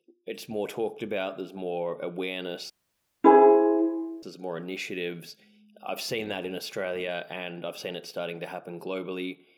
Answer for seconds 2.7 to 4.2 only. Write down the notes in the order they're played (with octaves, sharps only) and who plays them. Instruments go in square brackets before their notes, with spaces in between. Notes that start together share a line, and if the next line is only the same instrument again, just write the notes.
[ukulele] E4 G#4 C5